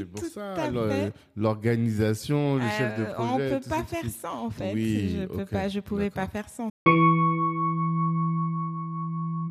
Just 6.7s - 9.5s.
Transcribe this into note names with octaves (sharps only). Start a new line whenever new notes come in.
E3 C#6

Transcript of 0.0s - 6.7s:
C'est pour ça l'organisation, le chef de euh, projet. On peut pas faire sans en fait. Oui, je peux pas, je pouvais pas faire sans.